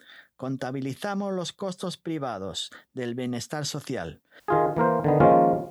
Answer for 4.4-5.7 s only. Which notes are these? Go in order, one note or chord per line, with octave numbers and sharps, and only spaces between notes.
D#3 F4 G#4
E3 A#3 A#4 C5
D3 D#3 B3
D#3 F3 G#3 A#3 C#4 F4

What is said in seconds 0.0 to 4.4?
contabilizamos los costos privados del bienestar social,